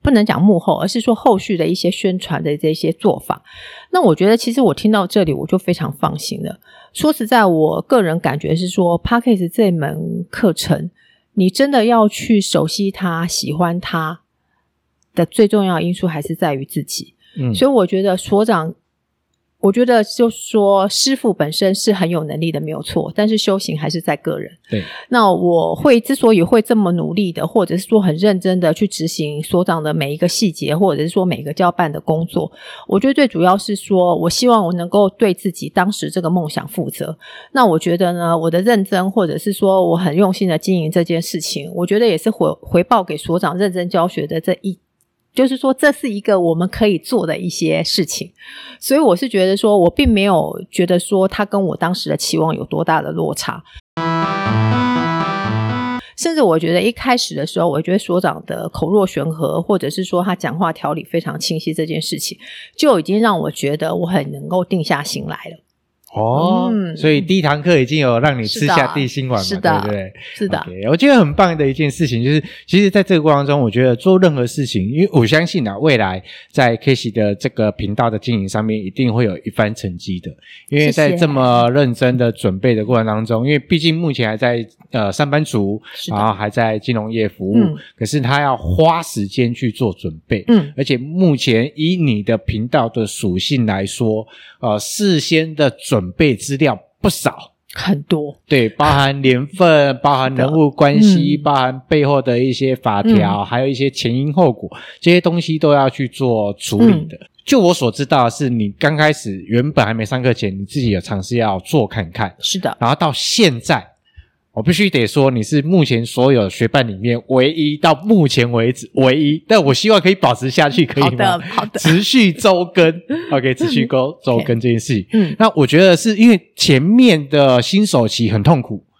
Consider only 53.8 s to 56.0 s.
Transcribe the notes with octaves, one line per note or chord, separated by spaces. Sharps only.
E3
G3
A2
B3
E3
G3
A2
B3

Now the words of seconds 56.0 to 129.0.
甚至我觉得一开始的时候，我觉得所长的口若悬河，或者是说他讲话条理非常清晰，这件事情就已经让我觉得我很能够定下心来了。哦、嗯，所以第一堂课已经有让你吃下定心丸了，对不对？是的，okay, 我觉得很棒的一件事情就是，其实在这个过程中，我觉得做任何事情，因为我相信啊，未来在 Casey 的这个频道的经营上面，一定会有一番成绩的。因为在这么认真的准备的过程当中，因为毕竟目前还在呃上班族，然后还在金融业服务，嗯、可是他要花时间去做准备，嗯，而且目前以你的频道的属性来说，呃，事先的准准备资料不少，很多，对，包含年份，包含人物关系，嗯、包含背后的一些法条，嗯、还有一些前因后果，这些东西都要去做处理的。嗯、就我所知道的是，你刚开始原本还没上课前，你自己有尝试要做看看，是的，然后到现在。我必须得说，你是目前所有学伴里面唯一到目前为止唯一，但我希望可以保持下去，可以吗？好的，好的。持续周更，OK， 持续周周更这件事情。嗯，那我觉得是因为前面的新手期很痛苦，